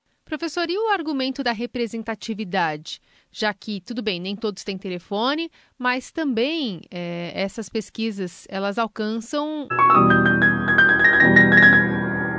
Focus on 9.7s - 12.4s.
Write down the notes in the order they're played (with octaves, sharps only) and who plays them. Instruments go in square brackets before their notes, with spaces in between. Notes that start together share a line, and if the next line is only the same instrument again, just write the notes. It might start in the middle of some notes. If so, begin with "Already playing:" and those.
Already playing: [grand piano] B2 E6 G#6
C#6
E6
E2 B2 G3 D#6
G6
G6
G#6
G#6
G6
G#6
G#6
A#6
G#6
E2 B2 G3 A#6
A#6
G#6
A#6
G#6
G#6